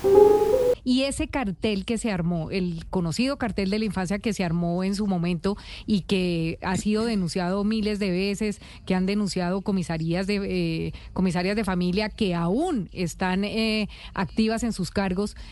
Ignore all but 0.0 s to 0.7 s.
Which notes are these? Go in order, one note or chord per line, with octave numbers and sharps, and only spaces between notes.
G4
G#4
A4
B4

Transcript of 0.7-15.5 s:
Y ese cartel que se armó, el conocido cartel de la infancia que se armó en su momento y que ha sido denunciado miles de veces, que han denunciado comisarías de eh, comisarias de familia que aún están eh, activas en sus cargos.